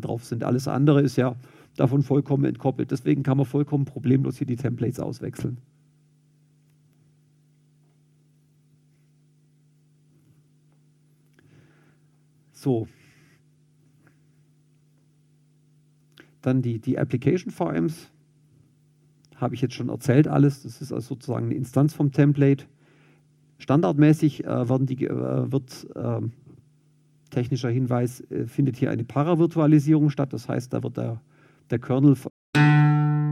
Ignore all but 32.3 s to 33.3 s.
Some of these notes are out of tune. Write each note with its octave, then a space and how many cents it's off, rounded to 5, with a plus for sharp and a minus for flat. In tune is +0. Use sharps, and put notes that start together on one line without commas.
D3 +25